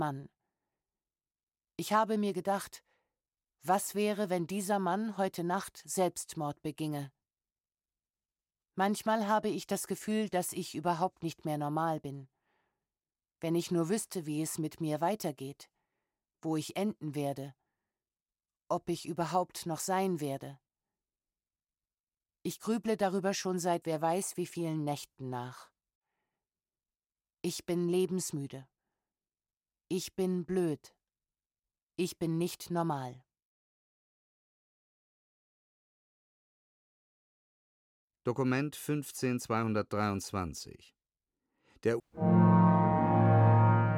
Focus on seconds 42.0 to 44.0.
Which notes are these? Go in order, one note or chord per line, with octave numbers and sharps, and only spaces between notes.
A2 D#3 F3 A3
A2 F3 A#3 C#4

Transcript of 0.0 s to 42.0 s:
Mann. Ich habe mir gedacht, was wäre, wenn dieser Mann heute Nacht Selbstmord beginge? Manchmal habe ich das Gefühl, dass ich überhaupt nicht mehr normal bin. Wenn ich nur wüsste, wie es mit mir weitergeht, wo ich enden werde, ob ich überhaupt noch sein werde. Ich grüble darüber schon seit wer weiß wie vielen Nächten nach. Ich bin lebensmüde. Ich bin blöd. Ich bin nicht normal. Dokument 15223 Der